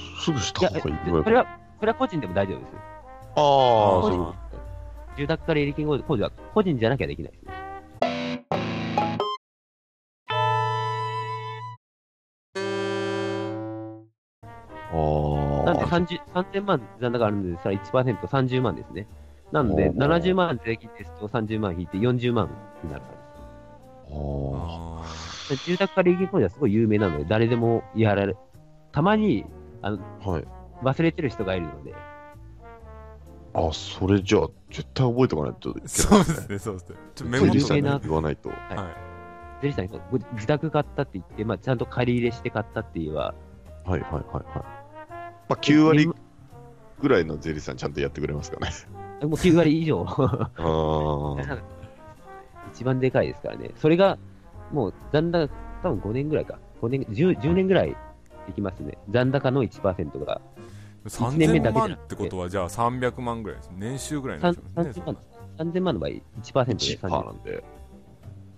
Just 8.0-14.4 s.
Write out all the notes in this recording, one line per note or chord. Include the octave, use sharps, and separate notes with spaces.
B3 D5 E5 F5
E2 A2 F#3 C4
E4 G#5
G#4 C6
A#2 A4 D#5 A5 B5
A2 G3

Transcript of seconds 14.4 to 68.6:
と。ああ。なんで30 3000万残高あるので、それは1%、30万ですね。なので、おー70万税金ですと30万引いて40万 になる感ああ。あじ。住宅借入金控除はすごい有名なので、誰でもやられ、たまにあのはい。忘れてる人がいるので、あ、それじゃあ、絶対覚えておかないといけない。ーそうですねそうですねちょっとメメモモとかね有名な言わないと。はいゼリーさん自宅買ったって言って、まあ、ちゃんと借り入れして買ったって言えば、はいはいはいはい。まあ、9割 ぐらいの税理士さんちゃんとやってくれますかね。もう9割以上。一番でかいですからね。それが、もう残高、多分5年ぐらいか。5年、10, 10年ぐらい できますね。残高の1%が。一年目だ3000けじゃなくて万ってことはじゃあ300万ぐらいです年収ぐらいなん3ですよね30 万、3000万の場合1% で1% 30な万。んで。